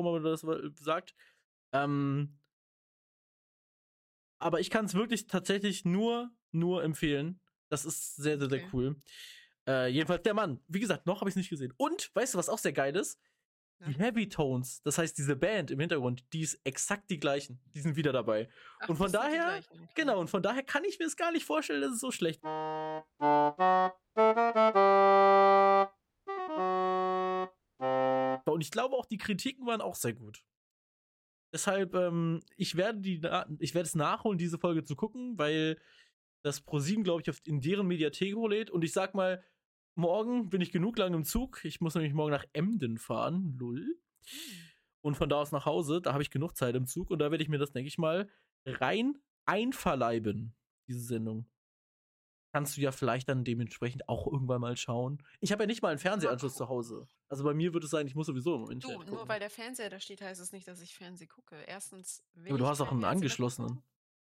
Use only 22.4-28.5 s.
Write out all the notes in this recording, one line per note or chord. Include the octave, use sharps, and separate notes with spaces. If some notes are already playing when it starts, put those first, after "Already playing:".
D#3 D#4
D3 D4
F#3 F#4
A3 A4
A#3 A#4
A3 A4
G3 G4
G4
F#4
D#4
F#3 F#4
C3 C4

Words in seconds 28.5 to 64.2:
war. Und ich glaube auch, die Kritiken waren auch sehr gut. Deshalb, ähm, ich werde die, ich werde es nachholen, diese Folge zu gucken, weil das ProSieben, glaube ich, auf, in deren Mediathek lädt. Und ich sag mal, morgen bin ich genug lang im Zug. Ich muss nämlich morgen nach Emden fahren. Lull. Hm. Und von da aus nach Hause, da habe ich genug Zeit im Zug und da werde ich mir das, denke ich mal, rein einverleiben, diese Sendung. Kannst du ja vielleicht dann dementsprechend auch irgendwann mal schauen. Ich habe ja nicht mal einen Fernsehanschluss zu Hause. Also bei mir wird es sein, ich muss sowieso im Internet Du, gucken. nur weil der Fernseher da steht, heißt es nicht, dass ich Fernsehen gucke. Erstens, will Aber du hast auch einen angeschlossenen.